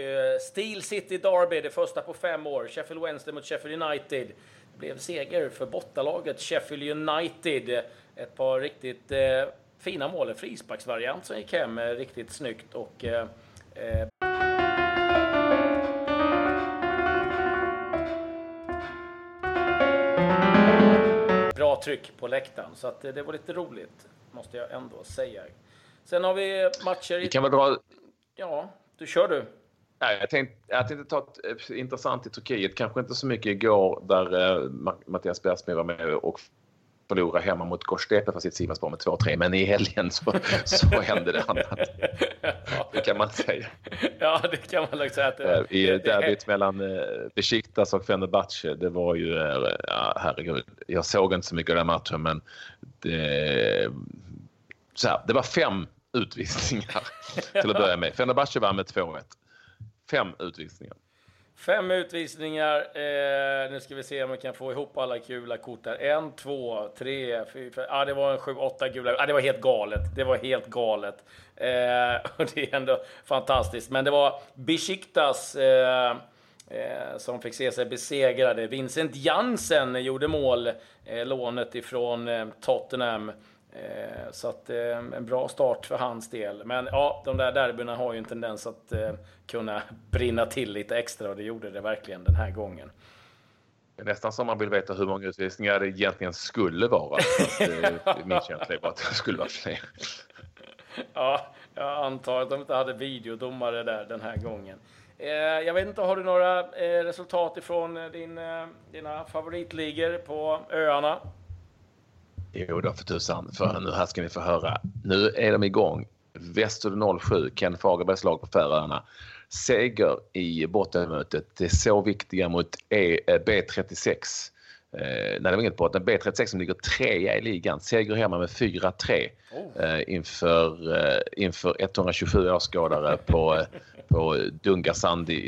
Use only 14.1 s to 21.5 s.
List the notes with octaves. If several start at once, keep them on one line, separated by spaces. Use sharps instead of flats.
F#4
F#4
F4
F4
F4
F4
E4
D4
C#4
D4
D#4
F4
F#4
F4
F#4
F4
F#4
F4
F#4
F4
F#4
F4
F#4
F4
E4
F4
F#4
F4
F4
C#4
F3
F#3
G3
G#3
A3
G#3
A3
F#3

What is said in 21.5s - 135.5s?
bra tryck på läktaren. Så att, det var lite roligt, måste jag ändå säga. Sen har vi matcher... Vi kan väl dra... Ja, du kör du. jag, tänkte, jag tänkte ta ett intressant i Turkiet. Kanske inte så mycket igår där Mattias Bergsmed var med och förlora hemma mot Gårdstepe för sitt Sivasspor med 2-3. Men i helgen så, så hände det annat. Det kan man säga. Ja, det kan man säga. Att det, I derbyt mellan eh, Besiktas och Fenerbahce, det var ju... Eh, ja, herregud. Jag såg inte så mycket av den matchen, men det... Så här, det var fem utvisningar till att börja med. Fenerbahce vann med 2-1. Fem utvisningar. Fem utvisningar. Eh, nu ska vi se om vi kan få ihop alla gula kort här. En, två, tre, fyra. Ja, ah, det var en sju, åtta gula. Ah, det var helt galet. Det var helt galet. Eh, och det är ändå fantastiskt. Men det var Besiktas eh, eh, som fick se sig besegrade. Vincent Jansen gjorde mål. Eh, lånet ifrån eh, Tottenham. Eh, så att eh, en bra start för hans del. Men ja, de där derbyna har ju en tendens att eh, kunna brinna till lite extra och det gjorde det verkligen den här gången. Det är nästan som man vill veta hur många utvisningar det egentligen skulle vara. Min känsla är bara att det skulle vara fler. Ja, jag antar att de inte hade videodomare där den här gången. Jag vet inte, har du några resultat ifrån din, dina favoritligor på öarna? Jo då för tusan, för nu här ska ni få höra. Nu är de igång. Väster 07, Ken Fagerbergs lag på Färöarna. Seger i bottenmötet. Det är så viktiga mot e, eh, B36. Eh, nej, det var inget brott. B36 som ligger trea i ligan. Seger hemma med 4-3 oh. eh, inför, eh, inför 127 åskådare på, eh, på Dunga Sandi